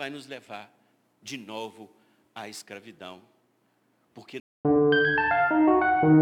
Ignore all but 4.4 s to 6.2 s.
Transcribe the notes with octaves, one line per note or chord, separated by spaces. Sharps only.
D3
G6
G#6
A5
F5
D#4
F#4
F#5
D#3